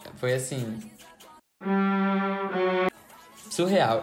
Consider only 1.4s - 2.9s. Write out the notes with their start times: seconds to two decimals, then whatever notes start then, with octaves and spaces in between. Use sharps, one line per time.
1.62 G3
2.48 F#3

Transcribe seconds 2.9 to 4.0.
surreal.